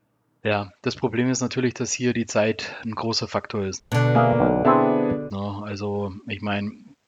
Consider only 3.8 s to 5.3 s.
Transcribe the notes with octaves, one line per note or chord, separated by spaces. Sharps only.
B2 D3 D4
A#3 G#4 E5 F5
B1
B3 C4 D4 E4 G#4 E5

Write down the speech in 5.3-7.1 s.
Ne? Also, ich meine,